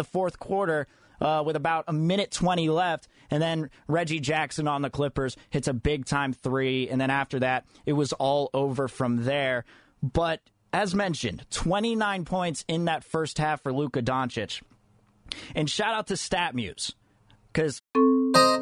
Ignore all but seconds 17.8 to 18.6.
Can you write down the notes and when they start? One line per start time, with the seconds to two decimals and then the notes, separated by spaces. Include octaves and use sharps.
17.95 C4 A4 C#6
18.34 C5 D#5 A#5